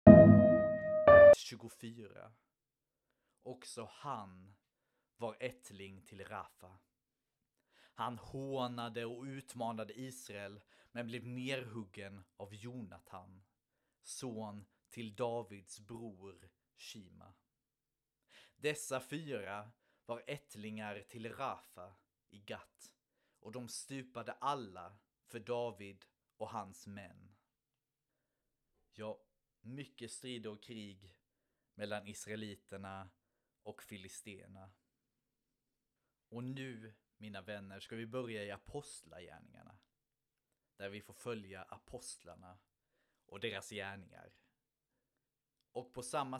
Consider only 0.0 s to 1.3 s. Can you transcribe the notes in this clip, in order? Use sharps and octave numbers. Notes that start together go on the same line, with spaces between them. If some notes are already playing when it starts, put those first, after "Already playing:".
G#2 E3 G#3 B3 D#5
D5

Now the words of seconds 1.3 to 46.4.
24. Också han var ättling till Rafa. Han hånade och utmanade Israel men blev nerhuggen av Jonatan, son till Davids bror Shima. Dessa fyra var ättlingar till Rafa i Gat och de stupade alla för David och hans män. Ja, mycket strid och krig mellan israeliterna och filisterna. Och nu, mina vänner, ska vi börja i apostlagärningarna. Där vi får följa apostlarna och deras gärningar. Och på samma